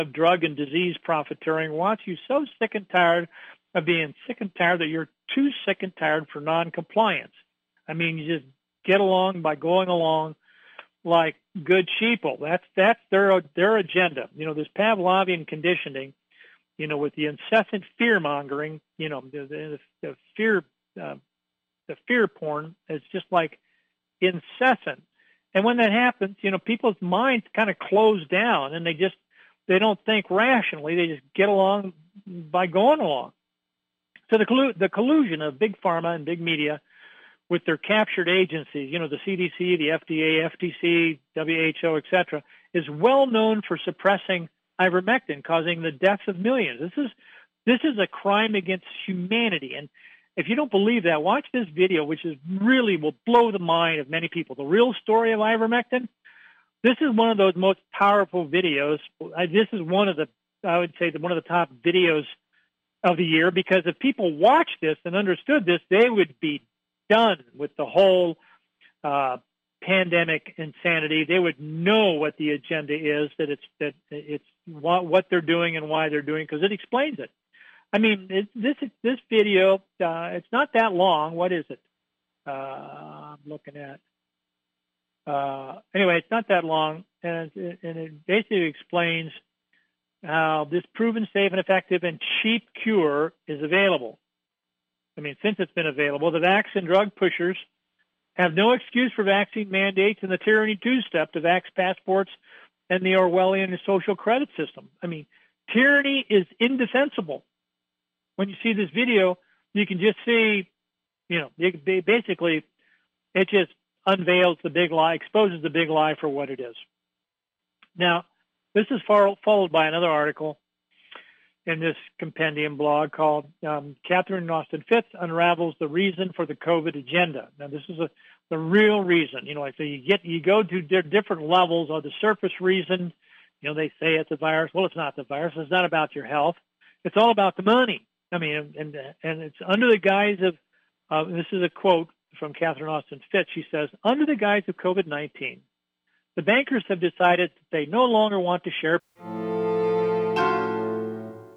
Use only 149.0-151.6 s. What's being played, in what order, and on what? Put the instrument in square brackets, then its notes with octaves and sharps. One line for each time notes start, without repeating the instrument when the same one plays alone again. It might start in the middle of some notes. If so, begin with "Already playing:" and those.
[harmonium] A2 [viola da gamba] F3 A4
[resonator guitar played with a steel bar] C#4 F4 F#4 [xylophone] A5 C6 G6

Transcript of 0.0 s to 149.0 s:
of drug and disease profiteering wants you so sick and tired of being sick and tired that you're too sick and tired for non-compliance. I mean, you just get along by going along like good sheeple. That's that's their their agenda. You know, this Pavlovian conditioning. You know, with the incessant fear mongering. You know, the, the, the fear uh, the fear porn is just like incessant. And when that happens, you know, people's minds kind of close down and they just they don't think rationally. They just get along by going along. So the collu- the collusion of big pharma and big media with their captured agencies, you know, the CDC, the FDA, FTC, WHO, etc., is well known for suppressing ivermectin, causing the deaths of millions. This is this is a crime against humanity. And if you don't believe that, watch this video, which is really will blow the mind of many people. The real story of ivermectin. This is one of those most powerful videos. This is one of the, I would say, one of the top videos of the year because if people watched this and understood this, they would be done with the whole uh, pandemic insanity. They would know what the agenda is, that it's that it's what, they're doing and why they're doing, because it explains it. I mean, it, this this video, uh, it's not that long. What is it? Uh, I'm looking at. Uh, anyway, it's not that long, and and it basically explains how this proven safe and effective and cheap cure is available. I mean, since it's been available, the vax and drug pushers have no excuse for vaccine mandates and the tyranny two-step to vax passports and the Orwellian social credit system. I mean, tyranny is indefensible. When you see this video, you can just see, you know, basically it just unveils the big lie, exposes the big lie for what it is. Now, this is followed by another article in this compendium blog called um, Catherine Austin Fitts Unravels the Reason for the COVID Agenda. Now, this is a, the real reason. You know, like so you get you go to different levels of the surface reason. You know, they say it's a virus. Well, it's not the virus. It's not about your health. It's all about the money. I mean, and and it's under the guise of uh, this is a quote from Catherine Austin Fitts. She says, under the guise of COVID-19, the bankers have decided that they no longer want to share